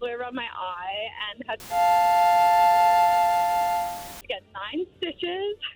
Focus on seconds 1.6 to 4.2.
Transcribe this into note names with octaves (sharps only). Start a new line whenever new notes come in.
F5 A5